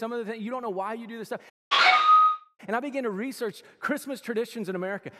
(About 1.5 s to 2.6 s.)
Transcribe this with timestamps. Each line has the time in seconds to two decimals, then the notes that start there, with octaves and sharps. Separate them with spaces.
1.72 C#6
1.78 F6
1.85 F#5
1.92 D#6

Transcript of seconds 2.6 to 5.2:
And I began to research Christmas traditions in America.